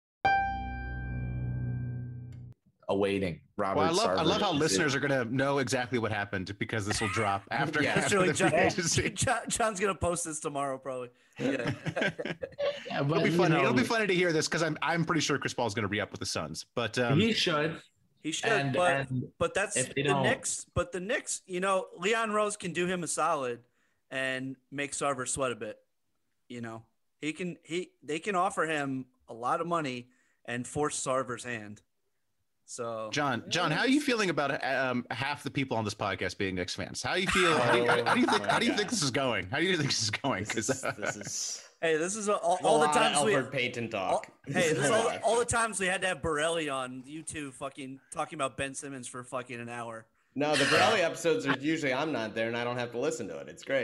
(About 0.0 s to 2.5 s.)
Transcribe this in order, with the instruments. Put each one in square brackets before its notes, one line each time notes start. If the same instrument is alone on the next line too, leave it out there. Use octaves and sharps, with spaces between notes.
[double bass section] F#1 B1 [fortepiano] G5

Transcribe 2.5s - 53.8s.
awaiting. Robert Well, I love I love how decision. listeners are going to know exactly what happened because this will drop after, Yeah. after Actually, the John, agency. John- John's gonna post this tomorrow, probably. Yeah. Yeah, but, It'll be funny. know, It'll be funny to hear this because I'm I'm pretty sure Chris Paul's going to re up with the Suns. But um, he should. he should, And, but and but that's the don't- Knicks. But the Knicks, you know, Leon Rose can do him a solid and make Sarver sweat a bit. You know, he can he they can offer him a lot of money and force Sarver's hand. So John, John, how are you feeling about um, half the people on this podcast being Knicks fans? How do you feel? How do you, how do you think? Oh How do you think this is going? How do you think this is going? This 'Cause, is, uh, this is hey, this is all, all, a all the times of we. Albert Payton All, talk. hey, this is all, all the times we had to have Borelli on you two fucking talking about Ben Simmons for fucking an hour. no, the Borelli episodes are usually I'm not there and I don't have to listen to it. It's great.